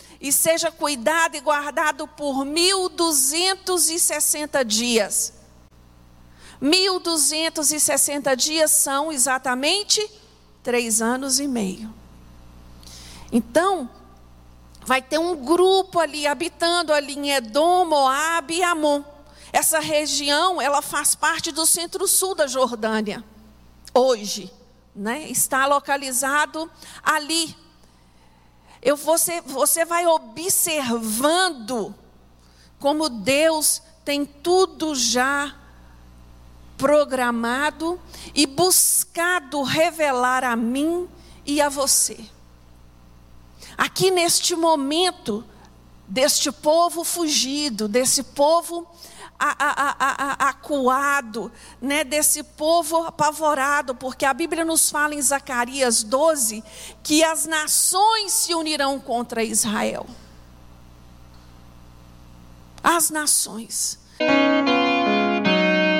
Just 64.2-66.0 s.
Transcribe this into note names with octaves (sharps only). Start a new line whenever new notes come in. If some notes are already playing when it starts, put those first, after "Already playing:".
Already playing: B3 D#4
C#4
B3 F4
G#3
F#3 D#4